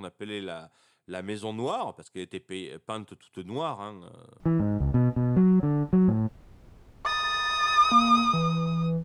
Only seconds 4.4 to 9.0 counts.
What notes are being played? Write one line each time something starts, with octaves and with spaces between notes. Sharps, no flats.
E3
G#2
C#2
B2
B2
F#3
D3
F#3
A2
D#6 A6
A#3
E3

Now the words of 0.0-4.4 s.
appelait la, la maison noire, parce qu'elle était pe- peinte toute noire, hein, euh,